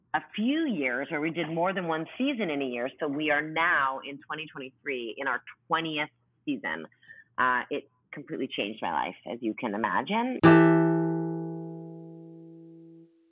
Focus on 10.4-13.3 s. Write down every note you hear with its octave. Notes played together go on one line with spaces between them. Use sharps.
E3 G4 A4 E5